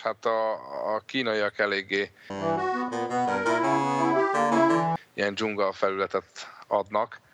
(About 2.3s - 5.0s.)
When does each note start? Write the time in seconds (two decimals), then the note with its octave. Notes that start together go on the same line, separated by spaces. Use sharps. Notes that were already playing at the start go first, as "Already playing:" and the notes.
Already playing: G2
2.39 E3
2.56 F#4
2.74 B3
2.91 A#2 B3
3.10 B2 B3
3.27 G2 A#4
3.45 A#2 E4
3.63 C#3 B3
3.81 B3
3.98 E4
4.16 G4
4.34 D3 A#3
4.51 C#3 E4
4.69 D3 E3